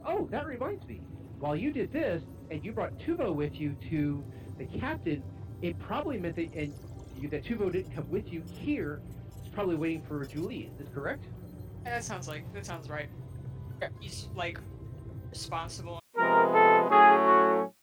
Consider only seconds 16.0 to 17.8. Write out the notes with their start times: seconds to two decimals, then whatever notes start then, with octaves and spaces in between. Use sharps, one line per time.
16.16 C3 F3 G#3 B3 A#4
16.53 A4
16.90 A2 F#3 A3 C#4 G#4
17.26 F#4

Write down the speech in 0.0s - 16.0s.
oh, that reminds me. While you did this, and you brought Tuvo with you to the captain, it probably meant that and you, that Tuvo didn't come with you here. He's probably waiting for Julie. Is this correct? Yeah, that sounds like that sounds right. He's like responsible